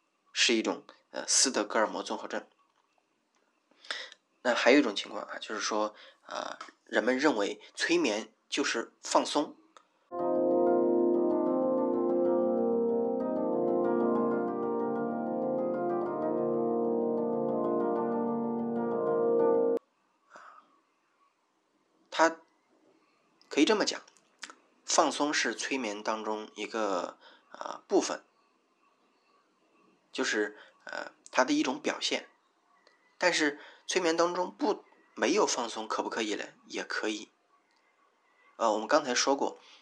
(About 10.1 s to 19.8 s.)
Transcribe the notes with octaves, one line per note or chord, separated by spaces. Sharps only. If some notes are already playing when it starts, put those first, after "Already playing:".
Already playing: C3 F4
F3 D#4
A#2
G3 D#4
C3 F4
F3
C3
G3 D#4
C3 D4
F3 C4
A#2
F3 D4
C3 C4
G3 C4
A#2 A#3
G3
A#2
G3
C3
G3
A#2 D#4
F3 D4
D3
G3 C4
A#2 A#3
G3 G#3
D3 G#3
G3 F4
A#2 G4
G3 A#4
D3 A#4
D#3 A#4
C3
F3
D3
G3 G#4
D3 F4
G3 G4
A#2 D#4 F4
F3 D#4
D3
F3
D3
G3
D3
F3 D4
D3
F3 G#3
A#2 G#3
G3 A#3
D3 D4
G3 D4
D3
G3
A#2
F3 A#3
A#2 G#3
D#3 A#3
C3
G3 D4
A#2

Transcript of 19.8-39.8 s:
啊，他。可以这么讲，放松是催眠当中一个啊部分，就是呃它的一种表现。但是催眠当中不没有放松可不可以呢？也可以。呃，我们刚才说过，